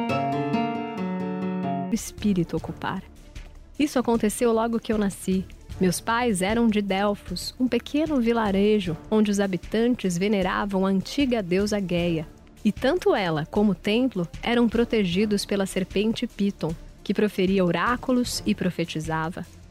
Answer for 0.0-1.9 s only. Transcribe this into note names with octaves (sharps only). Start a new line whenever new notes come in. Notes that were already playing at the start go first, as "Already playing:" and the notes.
Already playing: A#3
C#3 C#5 E5
D3
A#3
D3
F#3
D3
F#3
C#3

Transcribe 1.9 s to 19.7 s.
espírito ocupar. Isso aconteceu logo que eu nasci, meus pais eram de Delfos, um pequeno vilarejo onde os habitantes veneravam a antiga deusa Gaia. E tanto ela como o templo eram protegidos pela serpente Piton, que proferia oráculos e profetizava.